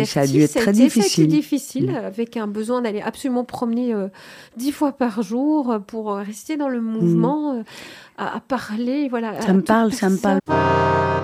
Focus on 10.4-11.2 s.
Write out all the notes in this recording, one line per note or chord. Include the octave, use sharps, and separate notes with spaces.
F#2 C3 D#3 D#4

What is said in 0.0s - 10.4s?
extravertie, ça a dû difficile. difficile, Mm. avec un besoin d'aller absolument promener euh, dix fois par jour euh, pour euh, rester dans le mouvement, euh, à, à parler, voilà. Ça me parle, ça me parle